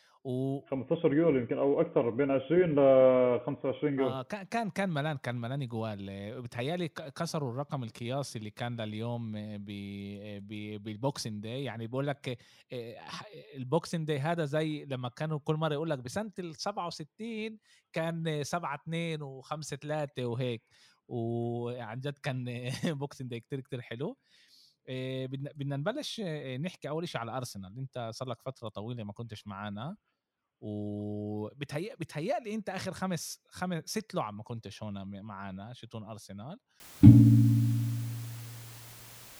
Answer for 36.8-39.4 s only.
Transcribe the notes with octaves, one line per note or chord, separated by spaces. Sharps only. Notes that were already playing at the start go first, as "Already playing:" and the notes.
A#2 A3 C#4 D4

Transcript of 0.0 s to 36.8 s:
و 15 جول يمكن أو أكثر بين 20 ل 25 جول آه كان كان ملان كان ملان جوال بتهيألي كسروا الرقم القياسي اللي كان لليوم بال Boxing Day. يعني بقول لك آه، ال Boxing Day هذا زي لما كانوا كل مرة يقول لك بسنة ال 67 كان 7 2 و5 3 وهيك. وعن جد كان Boxing Day كتير كتير حلو. آه، بدنا نبلش آه، نحكي أول شيء على أرسنال. أنت صار لك فترة طويلة ما كنتش معنا وبتهيأ بتهيألي أنت آخر خمس خمس ست لعب ما كنتش هون معنا شتون أرسنال.